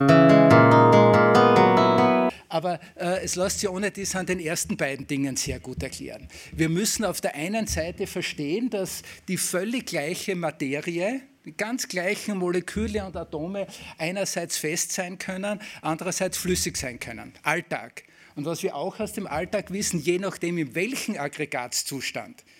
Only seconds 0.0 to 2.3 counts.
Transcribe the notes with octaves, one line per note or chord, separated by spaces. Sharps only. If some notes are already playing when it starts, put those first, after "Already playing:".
Already playing: C#3
E3
G#3
A#2
D#4
G#3
A#2
B3
F#3
E4
B3